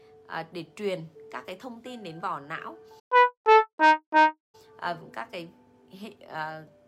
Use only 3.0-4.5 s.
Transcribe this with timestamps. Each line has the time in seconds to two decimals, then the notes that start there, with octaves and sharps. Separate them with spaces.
3.13 B4
3.48 A4
3.81 D#4
4.14 D#4